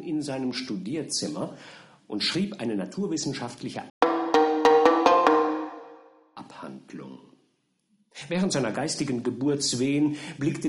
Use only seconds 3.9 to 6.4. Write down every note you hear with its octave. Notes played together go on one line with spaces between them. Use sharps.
E3
D#3
D#3
E3
F3
D#3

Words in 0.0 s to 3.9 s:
in seinem Studierzimmer und schrieb eine naturwissenschaftliche